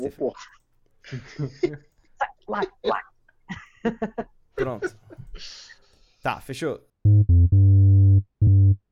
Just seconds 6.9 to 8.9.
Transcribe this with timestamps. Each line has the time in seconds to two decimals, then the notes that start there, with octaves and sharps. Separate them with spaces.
7.05 G#2
7.29 F2
7.52 G2
8.42 G#2
8.47 G2